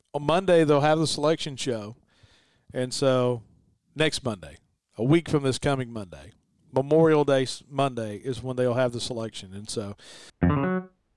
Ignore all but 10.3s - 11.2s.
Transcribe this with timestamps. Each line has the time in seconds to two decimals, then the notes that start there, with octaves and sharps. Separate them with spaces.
10.43 F2
10.50 D3
10.56 C#3
10.63 F#3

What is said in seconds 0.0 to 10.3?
On Monday, they'll have the selection show. And so next Monday, a week from this coming Monday, Memorial Day Monday is when they'll have the selection, and so